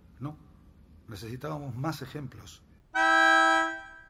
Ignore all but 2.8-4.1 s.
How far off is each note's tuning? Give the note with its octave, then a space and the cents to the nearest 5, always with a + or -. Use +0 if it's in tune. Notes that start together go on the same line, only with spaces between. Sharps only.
E4 -20 G5 +0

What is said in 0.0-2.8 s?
No. Necesitábamos más ejemplos.